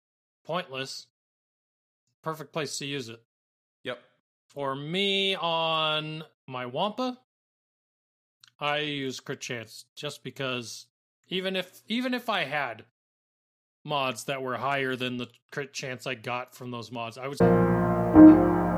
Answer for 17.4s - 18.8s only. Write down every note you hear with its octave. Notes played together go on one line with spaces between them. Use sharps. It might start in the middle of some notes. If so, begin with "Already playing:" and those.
Already playing: B1 A#2 F3 A#3
A#1 G#2 F3 D#4